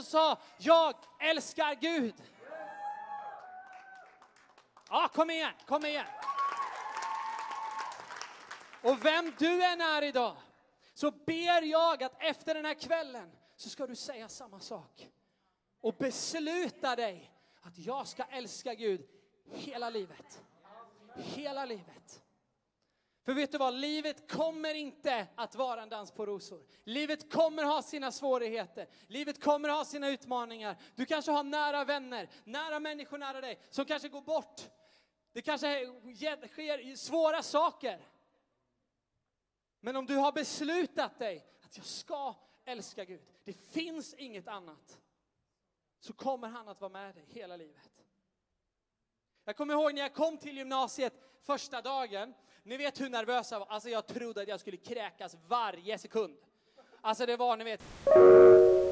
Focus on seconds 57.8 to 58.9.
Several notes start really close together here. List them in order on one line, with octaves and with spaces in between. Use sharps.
C#5 D#5 F#4 A#4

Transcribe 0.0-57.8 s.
sa, jag älskar Gud. Ja, kom igen, kom igen. Och vem du än är idag, så ber jag att efter den här kvällen så ska du säga samma sak och besluta dig att jag ska älska Gud hela livet. Hela livet. För vet du vad, livet kommer inte att vara en dans på rosor. Livet kommer ha sina svårigheter, livet kommer ha sina utmaningar. Du kanske har nära vänner, nära människor nära dig som kanske går bort. Det kanske sker svåra saker. Men om du har beslutat dig att jag ska älska Gud, det finns inget annat så kommer han att vara med dig hela livet. Jag kommer ihåg när jag kom till gymnasiet första dagen. Ni vet hur nervös jag var. Alltså jag trodde att jag skulle kräkas varje sekund. Alltså det var, ni vet,